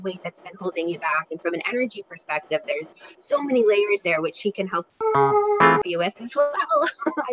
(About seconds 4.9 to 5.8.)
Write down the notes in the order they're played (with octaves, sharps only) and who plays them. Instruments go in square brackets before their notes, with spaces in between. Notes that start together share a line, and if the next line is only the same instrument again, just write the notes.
[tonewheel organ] A4
[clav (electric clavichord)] C#3 [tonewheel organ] G#4
[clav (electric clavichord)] E3 A3 C4 F4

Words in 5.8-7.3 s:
you with as well. I